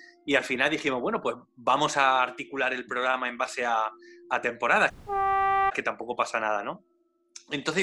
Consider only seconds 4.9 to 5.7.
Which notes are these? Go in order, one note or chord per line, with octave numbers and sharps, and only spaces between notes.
G4